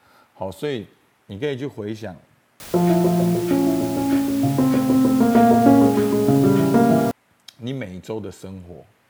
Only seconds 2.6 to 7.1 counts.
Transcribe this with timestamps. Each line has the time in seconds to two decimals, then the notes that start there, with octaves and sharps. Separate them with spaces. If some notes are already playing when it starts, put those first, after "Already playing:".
2.74 F3
2.89 E4
3.04 F3
3.20 F3
3.35 F3
3.51 C#4
3.66 E4
3.81 C#4
3.97 C#4
4.13 C#4
4.28 C#4
4.43 C#3
4.58 C4
4.74 C4
4.90 C4
5.05 C4
5.20 A#3
5.35 A#3
5.51 A#3
5.66 C#4
5.81 G#3
5.97 G#3
6.12 G#3
6.28 C#3
6.43 G3
6.58 E3
6.74 A#3
6.90 E3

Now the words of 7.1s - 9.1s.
你每周的生活。